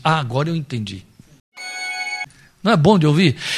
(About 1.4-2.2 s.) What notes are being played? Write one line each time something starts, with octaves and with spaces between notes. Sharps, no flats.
F#5 G#5 C#7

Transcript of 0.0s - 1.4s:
Ah, agora eu entendi.